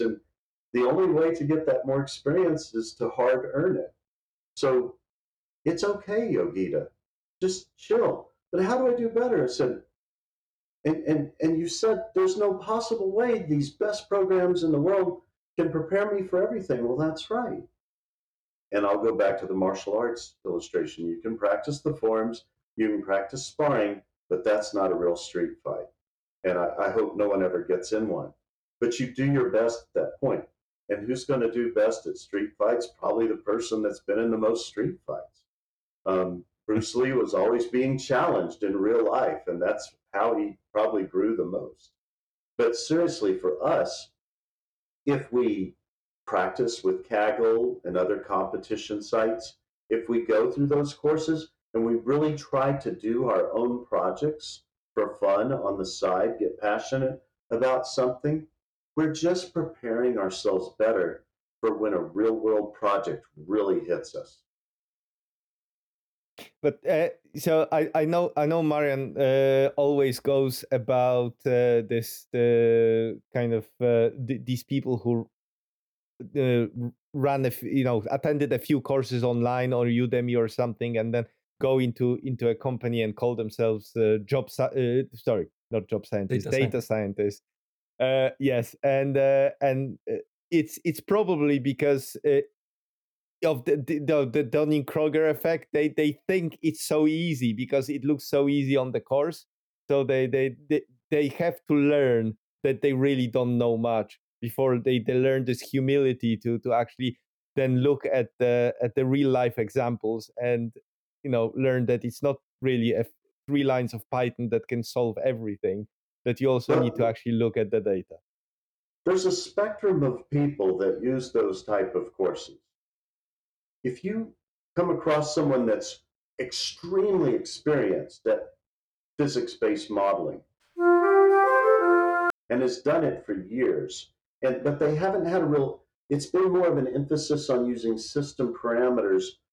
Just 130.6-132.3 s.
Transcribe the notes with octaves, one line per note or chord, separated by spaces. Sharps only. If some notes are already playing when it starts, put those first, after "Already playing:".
F4
G4
G4
C5
A4
F4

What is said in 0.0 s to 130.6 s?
And the only way to get that more experience is to hard earn it. So it's okay, Yogita. Just chill. But how do I do better? I said, and, and, and you said there's no possible way these best programs in the world can prepare me for everything. Well, that's right. And I'll go back to the martial arts illustration. You can practice the forms, you can practice sparring, but that's not a real street fight. And I, I hope no one ever gets in one. But you do your best at that point. And who's going to do best at street fights? Probably the person that's been in the most street fights. Um, Bruce Lee was always being challenged in real life, and that's how he probably grew the most. But seriously, for us, if we practice with Kaggle and other competition sites, if we go through those courses and we really try to do our own projects for fun on the side, get passionate about something, we're just preparing ourselves better for when a real world project really hits us but uh, so I, I know I know Marian uh, always goes about uh, this the kind of uh, th- these people who uh, ran a f- you know attended a few courses online or Udemy or something and then go into into a company and call themselves uh, job sorry not job scientists data, data scientists yes and and it's it's probably because of the the, the Dunning Kruger effect. They they think it's so easy because it looks so easy on the course. So they they they, they have to learn that they really don't know much before they, they learn this humility to to actually then look at the at the real life examples and you know learn that it's not really a three lines of Python that can solve everything. That you also need to actually look at the data. There's a spectrum of people that use those type of courses if you come across someone that's extremely experienced at physics-based modeling